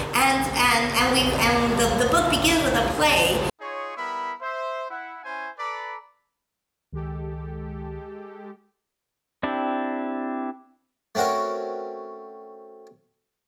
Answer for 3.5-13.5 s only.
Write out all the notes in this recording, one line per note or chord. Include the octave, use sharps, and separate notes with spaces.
D#4 F4 G#4 C#5
G3 B3 E4 A#4 B5
C5 E5
E4 F#5
C#4 E4 C5 G#5
A4 B4 D5 A#5 B5 D6
C#2 D#3 G#3 G4 A4
C4 D4 E4 G4
A3 C4 C#4 F#4 A#4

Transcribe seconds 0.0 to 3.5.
and and and we and the, the book begins with a play.